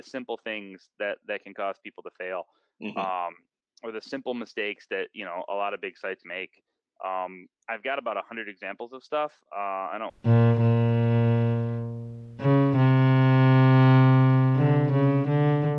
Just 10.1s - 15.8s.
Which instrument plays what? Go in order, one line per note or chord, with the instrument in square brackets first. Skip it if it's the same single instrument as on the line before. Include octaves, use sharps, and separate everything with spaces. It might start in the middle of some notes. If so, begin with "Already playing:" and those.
[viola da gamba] A#2
A#2
C#3
C3
D3
C#3
D3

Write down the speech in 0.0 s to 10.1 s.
simple things that that can cause people to fail, mm-hmm. um, or the simple mistakes that you know a lot of big sites make. Um, I've got about 100 examples of stuff. Uh, I don't